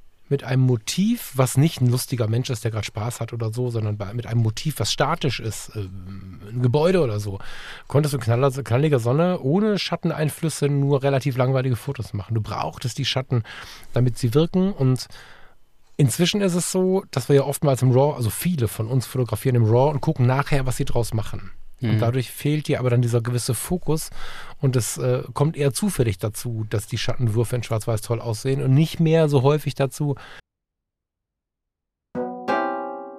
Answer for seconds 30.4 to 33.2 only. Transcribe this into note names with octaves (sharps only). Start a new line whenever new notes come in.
F#3 B3
C4 C#4 E4 G4 C5